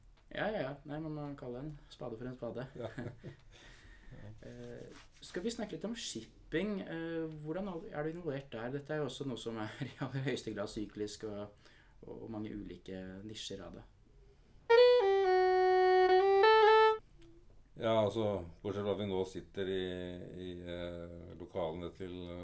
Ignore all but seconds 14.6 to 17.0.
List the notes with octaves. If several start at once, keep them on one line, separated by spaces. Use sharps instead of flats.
A#4
B4
G4
F#4
F#4
G4
A4
G#4
A4